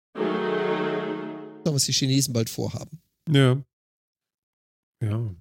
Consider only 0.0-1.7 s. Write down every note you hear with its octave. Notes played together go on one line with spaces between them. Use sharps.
D#3 F#3 A3 D#4 G#4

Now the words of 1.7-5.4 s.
haben, was die Chinesen bald vorhaben. ja. Ja.